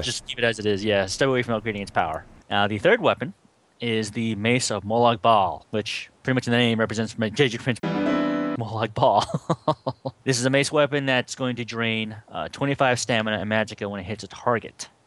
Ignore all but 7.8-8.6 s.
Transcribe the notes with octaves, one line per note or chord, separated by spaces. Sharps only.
E3 G3
B3 D4
C4 E4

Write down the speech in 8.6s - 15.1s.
Molag Bal. this is a mace weapon that's going to drain uh, 25 stamina and magicka when it hits a target.